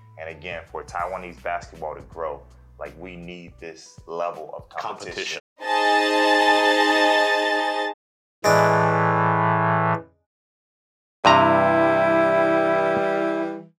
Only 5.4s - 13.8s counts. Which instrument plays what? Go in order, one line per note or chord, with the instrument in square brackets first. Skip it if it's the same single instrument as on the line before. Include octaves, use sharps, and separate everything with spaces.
[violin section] D#4 G#4 C5 D#5 A5 A6
[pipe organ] A2 E3 [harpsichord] G#3 D4
[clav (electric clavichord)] G2 C3 A#5 [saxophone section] E3 G3 [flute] E4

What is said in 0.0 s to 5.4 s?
And again, for Taiwanese basketball to grow, like we need this level of competition.